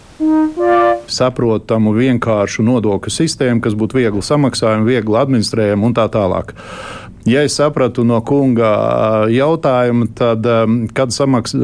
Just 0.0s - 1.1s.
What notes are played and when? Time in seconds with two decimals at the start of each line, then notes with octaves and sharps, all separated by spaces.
0.20 D#4
0.56 F4 D5